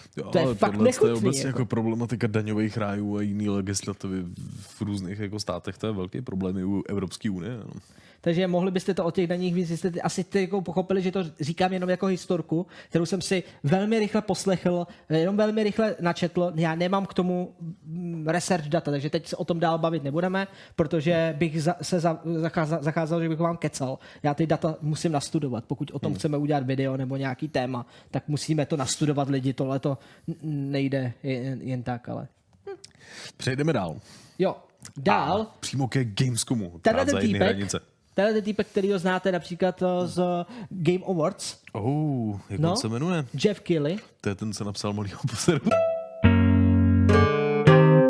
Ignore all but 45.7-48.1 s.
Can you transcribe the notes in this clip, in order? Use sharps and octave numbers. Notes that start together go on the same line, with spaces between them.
E5
F#2 A#3 C#4
D3 G#3
C3 D#3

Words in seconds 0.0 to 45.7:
Jo, to je ale fakt nechutný. To je obecně jako. jako problematika daňových rájů a jiný legislativy v různých jako státech, to je velký problém i u Evropské unie. No. Takže mohli byste to o těch daních víc, jste asi ty jako pochopili, že to říkám jenom jako historku, kterou jsem si velmi rychle poslechl, jenom velmi rychle načetl. Já nemám k tomu mm, research data, takže teď se o tom dál bavit nebudeme, protože bych za, se za, zacházel, zacházel, že bych vám kecal. Já ty data musím nastudovat. Pokud o tom hmm. chceme udělat video nebo nějaký téma, tak musíme to nastudovat lidi. Tohle to nejde jen, jen tak, ale... Hm. Přejdeme dál. Jo, dál. A přímo ke Gamescomu. Tenhle ten týpek. Tenhle týpek, který ho znáte například eh, z Game Awards. Oh, jak no? se jmenuje? Jeff Kelly. To je ten, co napsal Mollyho poserutku.